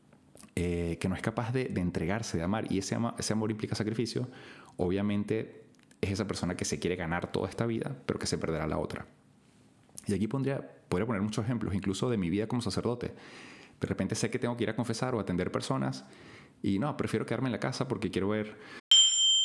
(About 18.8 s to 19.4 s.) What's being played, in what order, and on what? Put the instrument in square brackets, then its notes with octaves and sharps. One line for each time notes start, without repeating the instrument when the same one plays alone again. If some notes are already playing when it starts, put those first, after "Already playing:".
[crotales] G7